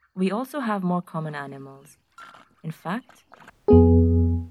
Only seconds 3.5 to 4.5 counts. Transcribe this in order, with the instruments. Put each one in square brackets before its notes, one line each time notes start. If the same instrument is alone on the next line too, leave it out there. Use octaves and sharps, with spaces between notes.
[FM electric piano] F2 B3 G#4